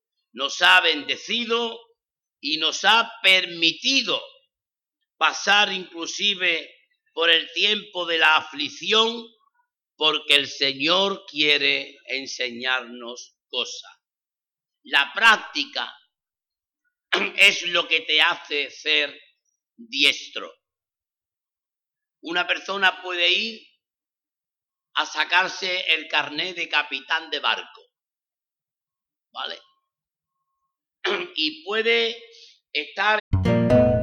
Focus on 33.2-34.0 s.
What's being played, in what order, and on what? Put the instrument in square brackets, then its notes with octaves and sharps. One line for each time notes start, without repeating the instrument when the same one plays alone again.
[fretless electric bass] F#2
[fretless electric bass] A#2 F3 [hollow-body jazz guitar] G3 A#3
[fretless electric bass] E1 A2 A3 [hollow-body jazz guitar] B3 [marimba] D#5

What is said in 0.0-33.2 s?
nos ha bendecido y nos ha permitido pasar inclusive por el tiempo de la aflicción porque el Señor quiere enseñarnos cosas. La práctica es lo que te hace ser diestro. Una persona puede ir a sacarse el carnet de capitán de barco. ¿Vale? Y puede estar